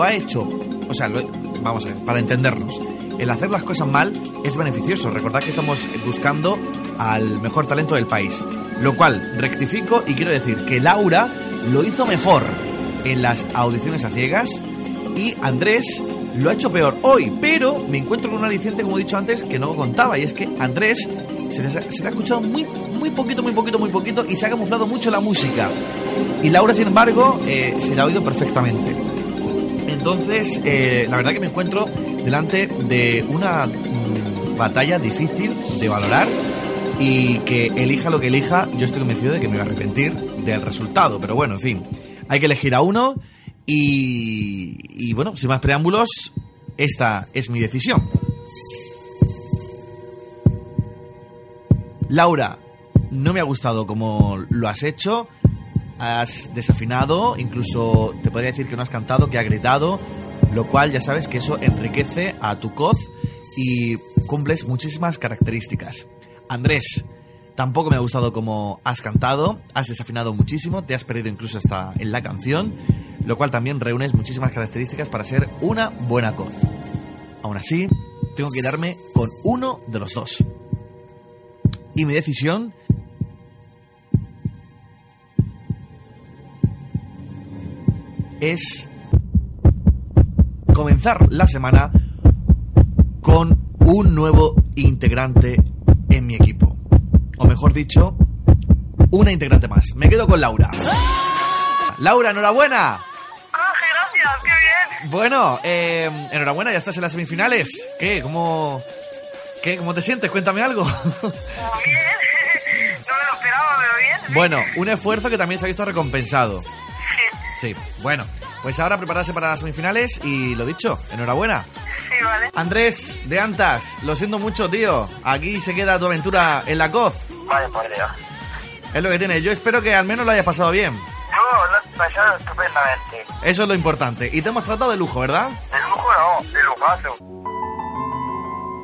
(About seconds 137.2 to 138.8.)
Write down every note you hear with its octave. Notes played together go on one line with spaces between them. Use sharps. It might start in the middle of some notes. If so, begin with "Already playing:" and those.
Already playing: F#2
F#3
A3 B5
E2 A5
A3 A5
C3 C6
C3 B5
F#3 C6
F#3 C6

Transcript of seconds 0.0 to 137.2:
ha hecho, o sea, lo- vamos a ver, para entendernos, el hacer las cosas mal es beneficioso. Recordad que estamos buscando al mejor talento del país. Lo cual rectifico y quiero decir que Laura lo hizo mejor en las audiciones a ciegas y Andrés lo ha hecho peor hoy, pero me encuentro con un aliciente, como he dicho antes, que no contaba, y es que Andrés se le, se le ha escuchado muy, muy poquito, muy poquito, muy poquito, y se ha camuflado mucho la música. Y Laura, sin embargo, eh, se la ha oído perfectamente. Entonces, eh, la verdad que me encuentro delante de una mm, batalla difícil de valorar y que elija lo que elija, yo estoy convencido de que me voy a arrepentir del resultado. Pero bueno, en fin, hay que elegir a uno y, y bueno, sin más preámbulos, esta es mi decisión. Laura, no me ha gustado como lo has hecho. Has desafinado, incluso te podría decir que no has cantado, que has gritado, lo cual ya sabes que eso enriquece a tu coz y cumples muchísimas características. Andrés, tampoco me ha gustado como has cantado, has desafinado muchísimo, te has perdido incluso hasta en la canción, lo cual también reúnes muchísimas características para ser una buena coz. Aún así, tengo que quedarme con uno de los dos. Y mi decisión es comenzar la semana con un nuevo integrante en mi equipo. O mejor dicho, una integrante más. Me quedo con Laura. Laura, enhorabuena. Ah, gracias, qué bien. Bueno, eh, enhorabuena, ya estás en las semifinales. ¿Qué? ¿Cómo, qué? ¿Cómo te sientes? Cuéntame algo. Muy bien. No me lo esperaba, pero bien. bueno, un esfuerzo que también se ha visto recompensado. Sí, bueno, pues ahora prepararse para las semifinales y lo dicho, enhorabuena. sí, vale. Andrés de Antas, lo siento mucho, tío. Aquí se queda tu aventura en la COZ. Vaya por Dios. Es lo que tiene. Yo espero que al menos lo hayas pasado bien. Yo lo he pasado estupendamente. Eso es lo importante. Y te hemos tratado de lujo, ¿verdad? De lujo no, de lujazo.